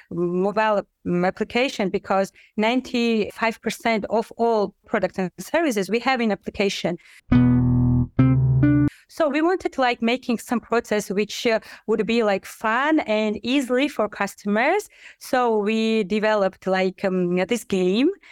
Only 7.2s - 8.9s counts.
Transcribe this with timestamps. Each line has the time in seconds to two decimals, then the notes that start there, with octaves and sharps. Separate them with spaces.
7.31 E1 E2 B2 B3
8.18 D2 C3 C4
8.63 D4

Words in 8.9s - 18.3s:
So we wanted like making some process which uh, would be like fun and easily for customers. So we developed like um, this game